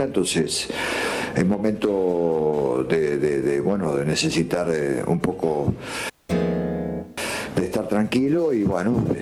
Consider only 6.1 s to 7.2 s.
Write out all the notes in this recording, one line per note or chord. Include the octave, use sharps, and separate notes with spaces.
D#2 F3 G#3 A3 B3 D#4